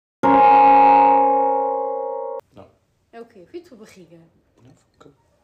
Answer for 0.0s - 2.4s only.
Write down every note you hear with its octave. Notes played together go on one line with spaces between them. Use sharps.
C#4 A#4 C5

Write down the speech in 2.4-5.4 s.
Não. É o quê? Foi a tua barriga? Não, foi um cão.